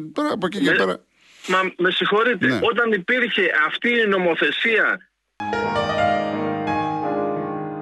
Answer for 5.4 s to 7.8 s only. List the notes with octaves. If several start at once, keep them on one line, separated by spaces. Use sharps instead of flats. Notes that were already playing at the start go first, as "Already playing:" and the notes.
Already playing: G#2 G#5
A#4
D#3 A#3 D#4
D5
D#5
G#2 F5
D#3 A#3 D#4
D#3 G#5
G#3 D4 F4 G#4
D#3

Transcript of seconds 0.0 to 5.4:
Τώρα από εκεί και πέρα. Μα με συγχωρείτε. Ναι. Όταν υπήρχε αυτή η νομοθεσία